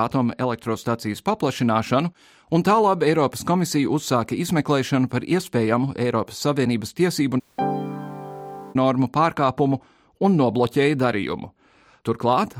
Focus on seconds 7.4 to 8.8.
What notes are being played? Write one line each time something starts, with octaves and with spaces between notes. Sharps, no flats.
D3 G3 C4 G5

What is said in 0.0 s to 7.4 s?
atomelektrostacijas paplašināšanu, un tālāk Eiropas komisija uzsāka izmeklēšanu par iespējamu Eiropas Savienības tiesību